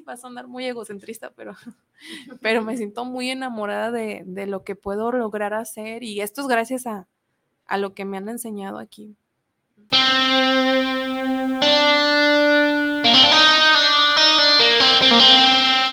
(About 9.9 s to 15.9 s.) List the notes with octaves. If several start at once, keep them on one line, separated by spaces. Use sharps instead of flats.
C4
D4
A#3
C4
D4
D#4
D4
D#4
D4
A#3
C4
C4
A#3
C4